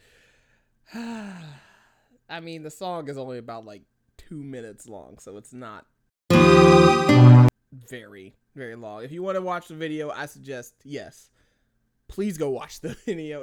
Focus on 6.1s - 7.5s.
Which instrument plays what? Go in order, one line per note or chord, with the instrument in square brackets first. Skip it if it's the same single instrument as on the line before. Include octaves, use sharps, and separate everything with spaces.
[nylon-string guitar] D#2 F3 [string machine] G4 D#6
[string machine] B2 [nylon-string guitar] D4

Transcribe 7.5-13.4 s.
very, very long. If you want to watch the video, I suggest yes. Please go watch the video.